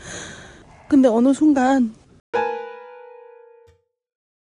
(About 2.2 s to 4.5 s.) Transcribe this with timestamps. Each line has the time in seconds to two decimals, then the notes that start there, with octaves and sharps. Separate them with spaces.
2.34 A#4 B4 G#5 A5